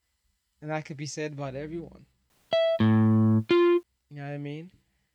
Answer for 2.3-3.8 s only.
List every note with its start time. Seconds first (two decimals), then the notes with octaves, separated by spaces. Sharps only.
2.53 E5
2.80 A2
3.51 F4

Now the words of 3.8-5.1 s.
You know what I mean?